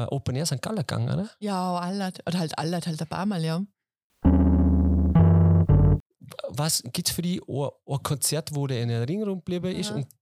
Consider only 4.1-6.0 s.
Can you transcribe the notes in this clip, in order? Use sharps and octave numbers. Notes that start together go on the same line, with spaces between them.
D#2 F#3 C4 C#4
F#2 E3
G#1 F#2 D3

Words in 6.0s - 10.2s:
Was gibt es für dich ein, ein Konzert, wo der in Erinnerung geblieben ist Ja. und